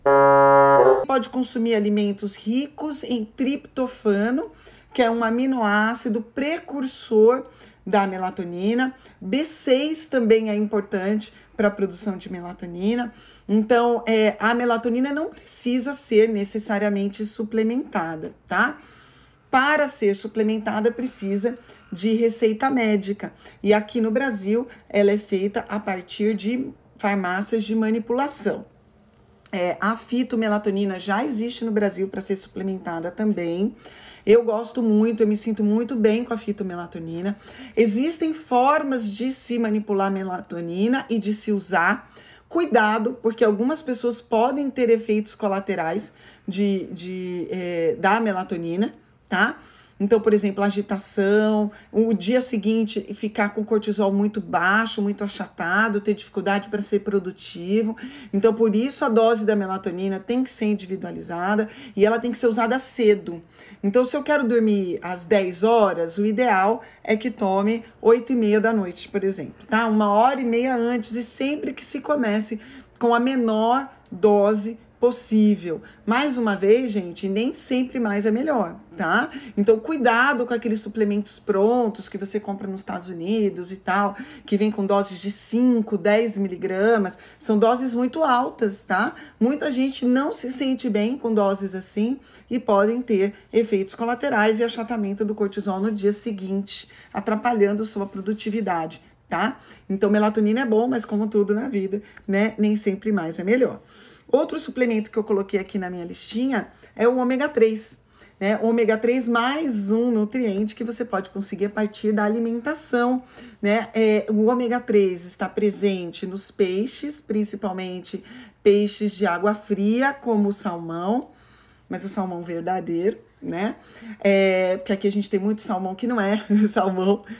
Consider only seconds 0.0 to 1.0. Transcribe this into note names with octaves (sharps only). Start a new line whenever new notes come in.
C#3
B2
C3